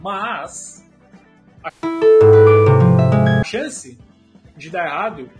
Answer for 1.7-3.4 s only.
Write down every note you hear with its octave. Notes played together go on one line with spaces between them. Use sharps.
E4
A4
G#2
B4
D6
C3
F3
E5
G#3
G#6